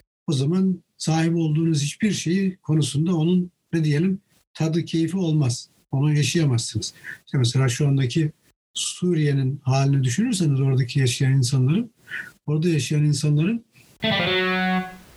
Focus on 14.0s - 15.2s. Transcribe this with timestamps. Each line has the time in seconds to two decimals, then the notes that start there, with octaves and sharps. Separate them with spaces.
14.04 A3
14.12 G3
14.19 F3
14.27 F#3